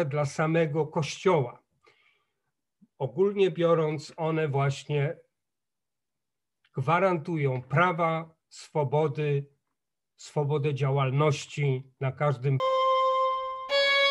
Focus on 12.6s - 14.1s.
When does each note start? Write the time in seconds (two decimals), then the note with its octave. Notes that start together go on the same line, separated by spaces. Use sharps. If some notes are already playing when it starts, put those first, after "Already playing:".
Already playing: C5
13.71 C#5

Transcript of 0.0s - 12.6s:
dla samego Kościoła. Ogólnie biorąc, one właśnie gwarantują prawa, swobody, swobodę działalności na każdym